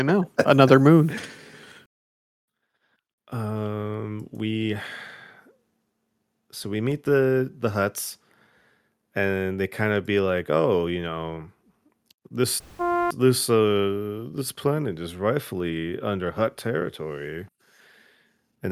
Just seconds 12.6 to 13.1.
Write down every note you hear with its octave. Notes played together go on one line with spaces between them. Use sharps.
F4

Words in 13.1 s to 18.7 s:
this uh this planet is rightfully under Hutt territory." And